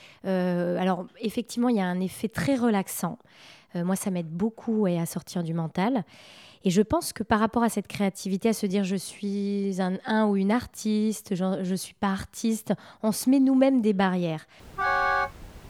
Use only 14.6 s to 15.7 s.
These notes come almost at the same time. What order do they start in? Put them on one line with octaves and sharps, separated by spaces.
G4 F#5 G#5 C#5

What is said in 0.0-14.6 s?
euh, alors effectivement, il y a un effet très relaxant. Euh, moi, ça m'aide beaucoup à sortir du mental. Et je pense que par rapport à cette créativité, à se dire je suis un, ou une artiste, je ne suis pas artiste, on se met nous-mêmes des barrières.